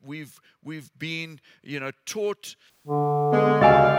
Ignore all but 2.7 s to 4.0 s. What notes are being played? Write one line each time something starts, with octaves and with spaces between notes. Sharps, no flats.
D3
G#3 B3
C#2 G3 F#4 D#5 F5 G#5 E6